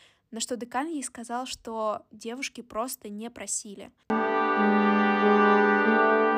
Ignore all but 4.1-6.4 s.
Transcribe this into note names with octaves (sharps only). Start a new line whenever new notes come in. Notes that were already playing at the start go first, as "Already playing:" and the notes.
Already playing: A3 B3 D4 G4
G#3
G#3
A3